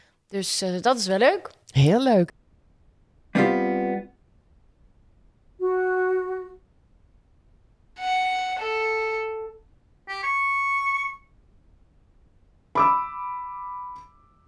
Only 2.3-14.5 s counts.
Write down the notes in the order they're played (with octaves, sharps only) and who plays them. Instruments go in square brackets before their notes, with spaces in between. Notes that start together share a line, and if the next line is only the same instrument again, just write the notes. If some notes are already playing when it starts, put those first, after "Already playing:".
[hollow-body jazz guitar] G3 B3 C4 D4 F4 G4
[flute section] F#4
[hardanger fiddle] F#5
A4
[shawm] G4
C#6
[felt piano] B5 D6 E6